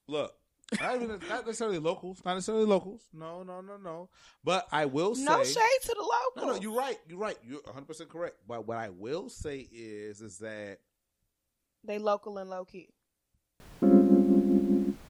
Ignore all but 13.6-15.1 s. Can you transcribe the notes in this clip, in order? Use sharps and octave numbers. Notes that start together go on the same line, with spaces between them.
G3 G#3 C4 C#4 F4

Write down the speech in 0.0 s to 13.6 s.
Look, not even not necessarily locals, not necessarily locals. No, no, no, no. But I will say No shade to the locals. No, no, you're right. You're right. You're 100 percent correct. But what I will say is, is that They local and low key,